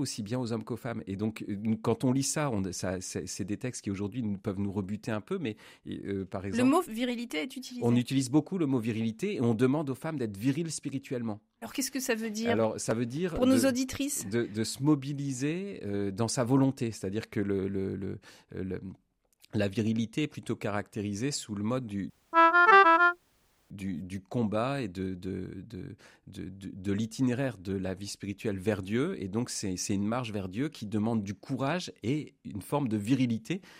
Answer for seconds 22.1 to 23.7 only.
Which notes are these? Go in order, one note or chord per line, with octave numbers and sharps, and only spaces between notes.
E4
F4
A4
G4
E4
F4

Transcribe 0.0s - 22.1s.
aussi bien aux hommes qu'aux femmes. Et donc, quand on lit ça, on, ça c'est des textes qui aujourd'hui peuvent nous rebuter un peu, mais par exemple, le mot virilité est utilisé. On utilise beaucoup le mot virilité et on demande aux femmes d'être viriles spirituellement. Alors qu'est-ce que ça veut dire Alors ça veut dire pour nos auditrices de, de, se mobiliser euh, dans sa volonté, c'est-à-dire que le, le, le, le la virilité est plutôt caractérisée sous le mode du,